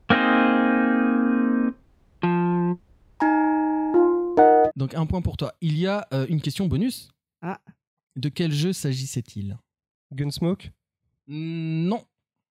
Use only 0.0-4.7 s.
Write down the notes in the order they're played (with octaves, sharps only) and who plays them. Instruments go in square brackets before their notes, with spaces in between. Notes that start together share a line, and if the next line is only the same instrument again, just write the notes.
[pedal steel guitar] A#3 C4 D#4 G#4 C5
[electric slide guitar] F3
[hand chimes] D#4 G#5 A#5
[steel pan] F4
[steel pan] D#4 [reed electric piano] A#4 F#5 [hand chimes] D#5